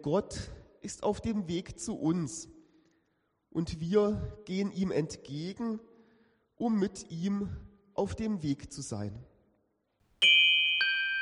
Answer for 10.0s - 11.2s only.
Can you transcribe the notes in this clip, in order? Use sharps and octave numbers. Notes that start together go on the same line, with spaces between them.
D7 D#7 F#7 G7
G6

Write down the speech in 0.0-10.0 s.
Gott ist auf dem Weg zu uns und wir gehen ihm entgegen, um mit ihm auf dem Weg zu sein.